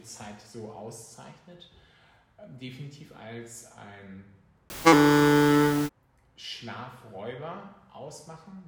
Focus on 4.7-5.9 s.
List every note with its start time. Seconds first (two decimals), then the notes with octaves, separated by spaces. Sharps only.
4.86 E3
4.93 D3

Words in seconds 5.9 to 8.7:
Schlafräuber ausmachen.